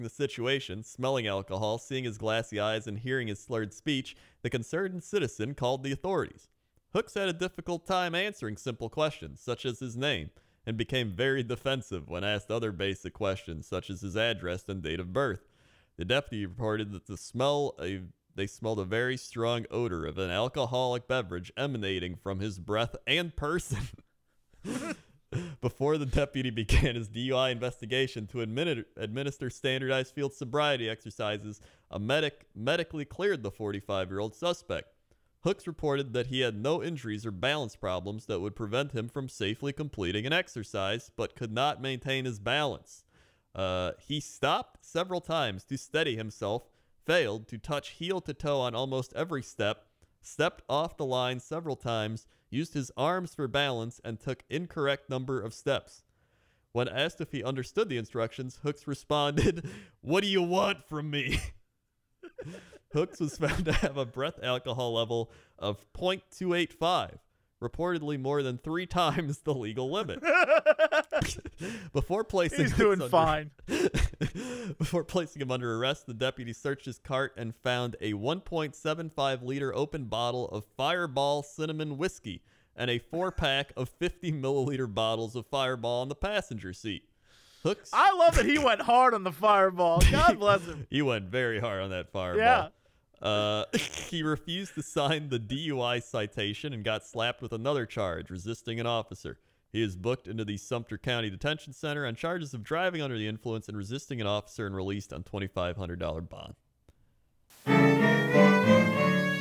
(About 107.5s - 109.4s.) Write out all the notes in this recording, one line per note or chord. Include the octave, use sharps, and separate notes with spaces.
C#3 E3 G3 A4
C#3 E3 G#3 A#4
D3 G3 B4
A2 F3 G#3 C5
D3 F#3 C#5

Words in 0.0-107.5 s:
the situation, smelling alcohol, seeing his glassy eyes, and hearing his slurred speech, the concerned citizen called the authorities. Hooks had a difficult time answering simple questions, such as his name, and became very defensive when asked other basic questions, such as his address and date of birth. The deputy reported that the smell a, they smelled a very strong odor of an alcoholic beverage emanating from his breath and person. Before the deputy began his DUI investigation to admini- administer standardized field sobriety exercises, a medic medically cleared the 45 year old suspect. Hooks reported that he had no injuries or balance problems that would prevent him from safely completing an exercise, but could not maintain his balance. Uh, he stopped several times to steady himself, failed to touch heel to toe on almost every step, stepped off the line several times, used his arms for balance, and took incorrect number of steps. When asked if he understood the instructions, Hooks responded, What do you want from me? Hooks was found to have a breath alcohol level of 0.285, reportedly more than three times the legal limit. Before placing He's doing under- fine. Before placing him under arrest, the deputy searched his cart and found a 1.75 liter open bottle of Fireball cinnamon whiskey and a four pack of 50 milliliter bottles of Fireball on the passenger seat. Hooks. I love that he went hard on the fireball. God bless him. he went very hard on that Fireball. Yeah. Uh, he refused to sign the DUI citation and got slapped with another charge, resisting an officer. He is booked into the Sumter County Detention Center on charges of driving under the influence and resisting an officer and released on $2,500 bond.